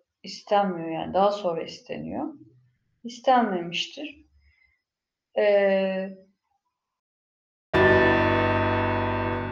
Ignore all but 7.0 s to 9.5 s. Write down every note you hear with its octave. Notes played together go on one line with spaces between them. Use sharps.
G1 G2 E4 F#4 D#5 A6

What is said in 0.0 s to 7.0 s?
istenmiyor yani daha sonra isteniyor. İstenmemiştir. Ee,